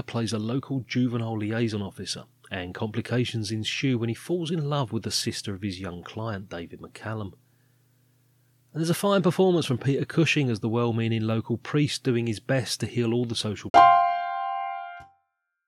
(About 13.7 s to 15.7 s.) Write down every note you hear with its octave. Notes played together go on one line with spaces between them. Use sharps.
F5 G5 C6